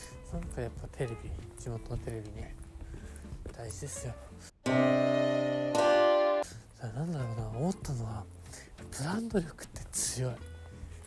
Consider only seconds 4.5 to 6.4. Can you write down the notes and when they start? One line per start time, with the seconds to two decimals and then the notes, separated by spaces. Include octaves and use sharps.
4.66 C3 D4 D#5
5.75 D4 F4 G4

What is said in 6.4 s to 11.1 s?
なんだろうな思ったのはブランド力って強い。